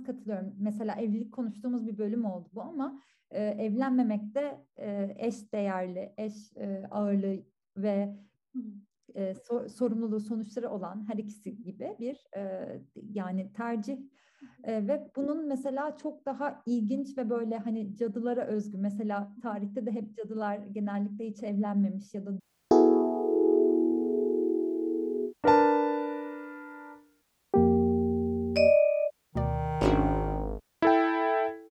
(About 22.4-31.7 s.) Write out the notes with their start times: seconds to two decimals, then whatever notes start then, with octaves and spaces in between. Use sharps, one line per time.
22.71 B3 E4 F#4 G#4 A4
25.44 D4 A#4 B4 A5
27.54 F2 A#3 G4
28.56 D5 D#5
29.35 D2 B2 D#3 D5
29.81 G#1 C#4 D4 F#4
30.82 E4 A4 G5